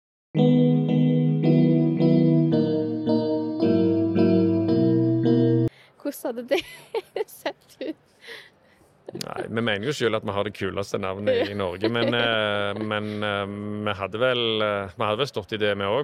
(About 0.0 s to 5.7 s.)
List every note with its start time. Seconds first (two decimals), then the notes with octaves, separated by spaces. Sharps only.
0.35 D#3 G#3 B3
0.88 D#3 G#3 B3
1.43 D#3 F#3 B3 E4
1.97 D#3 F#3 B3 E4
2.52 A#2 A#3 D#4
3.06 A#2 A#3 D#4
3.60 G#2 F#3 A#3 E4
4.15 G#2 F#3 A#3 E4
4.68 B2 A#3 E4
5.23 B2 A#3 E4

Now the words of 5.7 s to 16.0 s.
Hvordan hadde det sett ut? Nei, Vi mener jo sjøl at vi har det kuleste navnet i Norge, men, eh, men eh, vi, hadde vel, eh, vi hadde vel stått i det, vi òg.